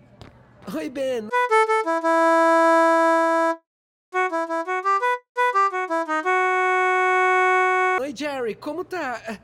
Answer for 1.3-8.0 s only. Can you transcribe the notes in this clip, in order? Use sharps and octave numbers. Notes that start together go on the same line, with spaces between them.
B4
A4
A4
E4
E4
F#4
E4
E4
F#4
G4
B4
B4
G4
F#4
E4
D#4
F#4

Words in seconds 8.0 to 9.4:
Oi, Jerry. Como tá?